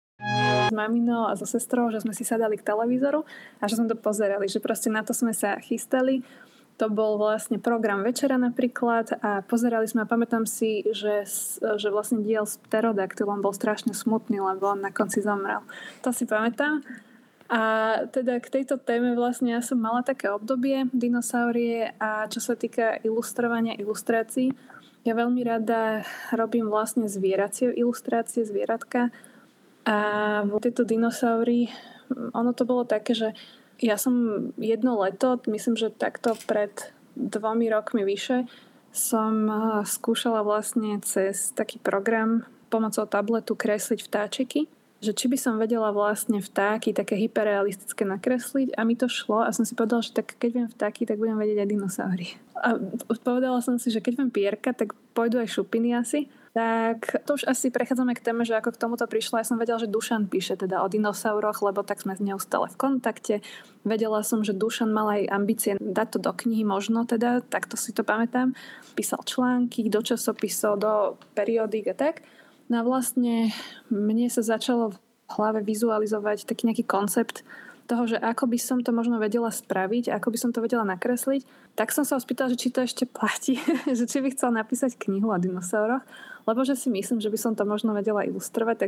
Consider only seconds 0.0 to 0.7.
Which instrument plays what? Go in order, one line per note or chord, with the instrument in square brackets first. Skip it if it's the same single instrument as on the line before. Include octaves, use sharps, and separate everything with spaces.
[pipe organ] B2 G#3 G#5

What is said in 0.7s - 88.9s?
maminou a so sestrou, že sme si sadali k televízoru a že sme to pozerali, že proste na to sme sa chystali to bol vlastne program večera napríklad a pozerali sme a pamätám si, že, že vlastne diel s pterodaktylom bol strašne smutný, lebo on na konci zomrel. To si pamätám. A teda k tejto téme vlastne ja som mala také obdobie dinosaurie a čo sa týka ilustrovania ilustrácií, ja veľmi rada robím vlastne zvieracie ilustrácie, zvieratka a tieto dinosaury, ono to bolo také, že Ja som jedno leto, myslím, že takto pred dvomi rokmi vyše, som eh, skúšala vlastne cez taký program pomocou tabletu kresliť vtáčiky že či by som vedela vlastne vtáky také hyperrealistické nakresliť a mi to šlo a som si povedala, že tak keď viem vtáky, tak budem vedieť aj dinosaury. A povedala som si, že keď viem pierka, tak pôjdu aj šupiny asi. Tak to už asi prechádzame k téme, že ako k tomuto prišla. Ja som vedela, že Dušan píše teda o dinosauroch, lebo tak sme neustále v kontakte. Vedela som, že Dušan mal aj ambície dať to do knihy možno teda, takto si to pamätám. Písal články do časopisov, do periódik a tak. No a vlastne mne sa začalo v hlave vizualizovať taký nejaký koncept toho, že ako by som to možno vedela spraviť, ako by som to vedela nakresliť, tak som sa ho spýtala, že či to ešte platí, že či by chcel napísať knihu o dinosauroch, lebo že si myslím, že by som to možno vedela ilustrovať.